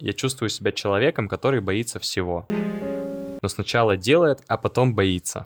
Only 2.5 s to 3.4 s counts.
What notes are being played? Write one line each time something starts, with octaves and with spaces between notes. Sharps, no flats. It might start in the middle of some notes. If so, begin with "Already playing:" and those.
Already playing: F3 G3 G#3
C#4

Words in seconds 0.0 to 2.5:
Я чувствую себя человеком, который боится всего.